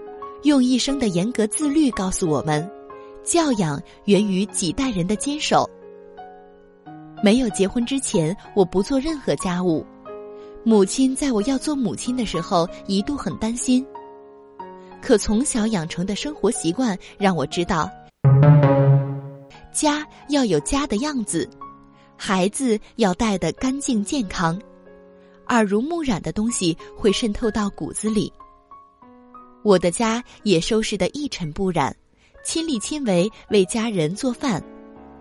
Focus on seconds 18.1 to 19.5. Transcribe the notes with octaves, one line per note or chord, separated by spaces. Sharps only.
C#3
D3
C#3